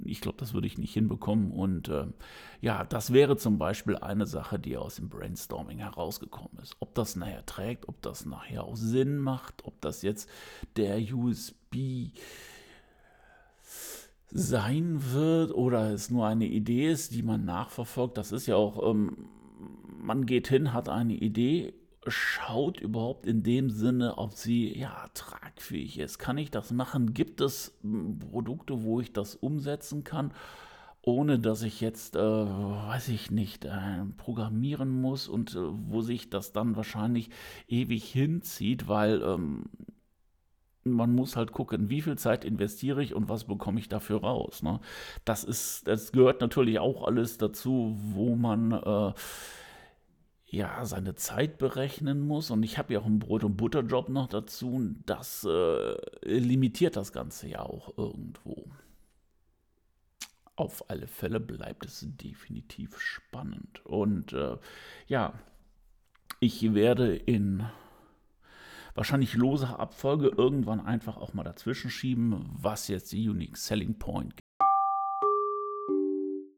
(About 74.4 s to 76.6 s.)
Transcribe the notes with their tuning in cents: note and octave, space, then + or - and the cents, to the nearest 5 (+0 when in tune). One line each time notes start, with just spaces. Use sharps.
G5 -5 D6 +15
G#4 -15 D6 +0
D4 +0 G4 -30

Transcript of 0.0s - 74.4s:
Ich glaube, das würde ich nicht hinbekommen. Und äh, ja, das wäre zum Beispiel eine Sache, die aus dem Brainstorming herausgekommen ist. Ob das nachher trägt, ob das nachher auch Sinn macht, ob das jetzt der USB sein wird oder es nur eine Idee ist, die man nachverfolgt. Das ist ja auch, ähm, man geht hin, hat eine Idee schaut überhaupt in dem Sinne, ob sie ja tragfähig ist. Kann ich das machen? Gibt es hm, Produkte, wo ich das umsetzen kann? ohne dass ich jetzt, äh, weiß ich nicht, äh, programmieren muss und äh, wo sich das dann wahrscheinlich ewig hinzieht, weil ähm, man muss halt gucken, wie viel Zeit investiere ich und was bekomme ich dafür raus. Ne? Das ist, das gehört natürlich auch alles dazu, wo man äh, ja, seine Zeit berechnen muss. Und ich habe ja auch einen Brot- und Butterjob noch dazu. Das äh, limitiert das Ganze ja auch irgendwo. Auf alle Fälle bleibt es definitiv spannend. Und äh, ja, ich werde in wahrscheinlich loser Abfolge irgendwann einfach auch mal dazwischen schieben, was jetzt die Unique Selling Point